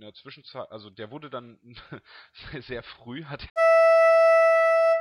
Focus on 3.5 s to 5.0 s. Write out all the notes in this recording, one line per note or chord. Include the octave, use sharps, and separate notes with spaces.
E5